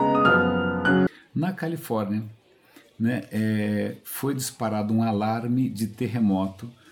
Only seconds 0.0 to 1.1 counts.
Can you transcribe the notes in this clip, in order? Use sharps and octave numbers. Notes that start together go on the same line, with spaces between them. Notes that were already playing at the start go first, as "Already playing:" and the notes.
Already playing: C#3 G#3 B3 A#5
D#6
F#2 F3 B3 F6
C#3 F#3 F#6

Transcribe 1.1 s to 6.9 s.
Na Califórnia, né, é, foi disparado um alarme de terremoto,